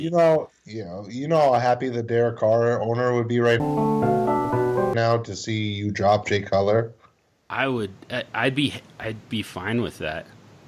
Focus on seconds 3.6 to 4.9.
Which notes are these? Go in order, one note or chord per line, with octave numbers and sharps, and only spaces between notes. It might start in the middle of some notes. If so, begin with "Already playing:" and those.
Already playing: D3 C4
A3
B2 F5
D4 E5
B2 B4
G3 C5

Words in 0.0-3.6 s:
You know, you know, you know how happy the Derek Carr owner would be right